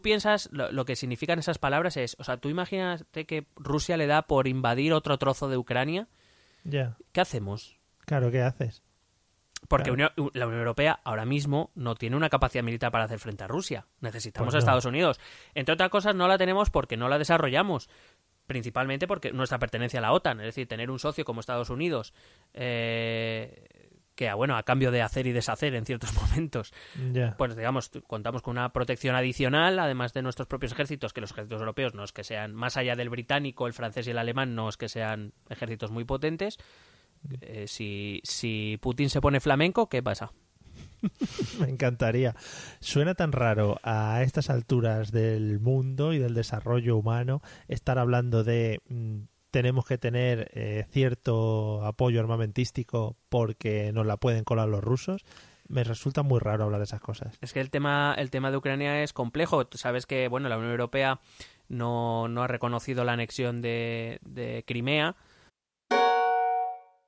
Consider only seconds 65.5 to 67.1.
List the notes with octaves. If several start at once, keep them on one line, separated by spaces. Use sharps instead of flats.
A#4 C#5 F#5